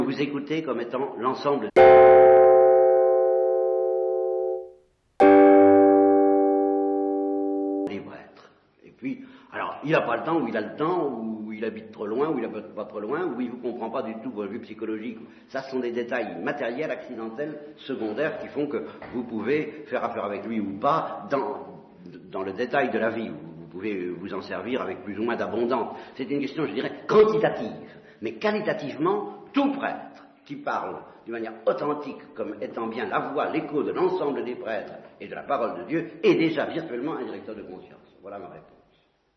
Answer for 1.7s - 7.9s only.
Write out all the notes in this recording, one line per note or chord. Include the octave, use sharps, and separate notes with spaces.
F#4 A4 C5 E5 G5
D4 G4 B4 D5 G5